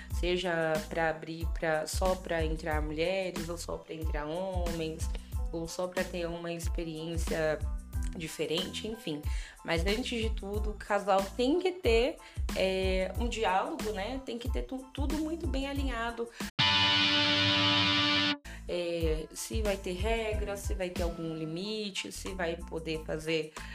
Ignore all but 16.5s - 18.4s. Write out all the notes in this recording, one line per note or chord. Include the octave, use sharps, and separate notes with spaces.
D4 B4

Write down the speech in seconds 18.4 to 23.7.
É, se vai ter regras, se vai ter algum limite, se vai poder fazer.